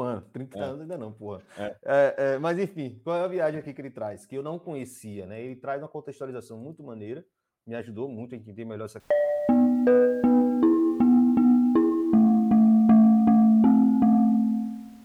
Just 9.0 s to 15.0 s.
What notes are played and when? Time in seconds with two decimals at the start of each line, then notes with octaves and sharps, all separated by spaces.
9.10 D5
9.49 B3
9.87 B4
10.24 B3
10.63 E4
11.00 B3
11.37 B3
11.75 E4
12.13 A3
12.51 A3
12.89 A3
13.27 A3
13.64 C4
14.02 A3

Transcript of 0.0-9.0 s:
anos. 30 é. anos ainda não, porra. É. É, é. mas enfim, qual é a viagem aqui que ele traz? Que eu não conhecia, né? Ele traz uma contextualização muito maneira, me ajudou muito a entender melhor essa